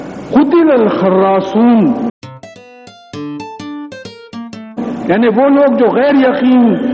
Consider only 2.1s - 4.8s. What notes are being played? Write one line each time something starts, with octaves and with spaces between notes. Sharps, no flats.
C3
E5
B3
F5
D3
A5
D4
C5
A#4
A#3
A3